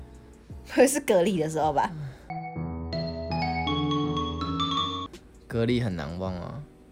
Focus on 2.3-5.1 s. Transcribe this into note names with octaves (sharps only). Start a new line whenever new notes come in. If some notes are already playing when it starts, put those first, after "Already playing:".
Already playing: E3 F#5
E2
E2 E5
E2 G#5
F#5
D3 C#6
C#6
E2
C#6
F#2 E6
D6
C#6
F#2 D6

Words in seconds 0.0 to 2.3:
会是隔离的时候吧？